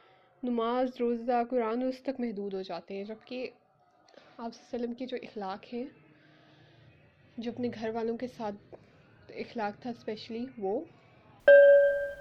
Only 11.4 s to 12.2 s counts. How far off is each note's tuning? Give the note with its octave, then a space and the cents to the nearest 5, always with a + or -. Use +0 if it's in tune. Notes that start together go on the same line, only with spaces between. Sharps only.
C#5 +35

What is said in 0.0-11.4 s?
نماز، روزہ، قرآن اس تک محدود ہو جاتے ہیں۔ جبکہ آپ صلی اللہ علیہ وسلم کے جو اخلاق ہیں، جو اپنے گھر والوں کے ساتھ اخلاق تھا اسپیشلی وہ،